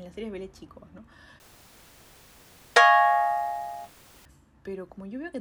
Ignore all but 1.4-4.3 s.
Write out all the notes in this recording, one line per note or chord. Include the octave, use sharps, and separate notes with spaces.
D#5 F5 G#5 C#6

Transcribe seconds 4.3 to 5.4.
Pero como yo veo que